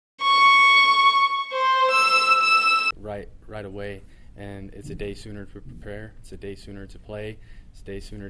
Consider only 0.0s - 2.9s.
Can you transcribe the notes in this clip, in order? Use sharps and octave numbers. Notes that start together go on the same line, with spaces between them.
C#6
C5
E6
E6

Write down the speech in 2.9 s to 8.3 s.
right right away and it's a day sooner to prepare. It's a day sooner to play. It's a day sooner